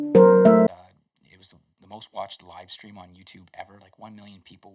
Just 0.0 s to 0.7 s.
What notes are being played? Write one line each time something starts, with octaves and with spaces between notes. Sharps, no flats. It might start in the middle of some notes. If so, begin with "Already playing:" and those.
Already playing: D4
F#3 A#4 C5
A3 E5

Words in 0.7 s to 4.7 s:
Uh, it was the, the most watched live stream on YouTube ever, like 1 million people